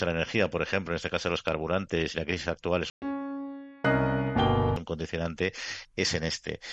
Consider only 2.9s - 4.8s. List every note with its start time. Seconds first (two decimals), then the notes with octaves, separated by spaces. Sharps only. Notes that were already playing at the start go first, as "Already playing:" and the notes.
3.02 C#4
3.84 C2 C#4 A#4 D#5 F#6 C7
4.35 G1 B2 A#3 G5 G7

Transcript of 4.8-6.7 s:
un condicionante, es en este.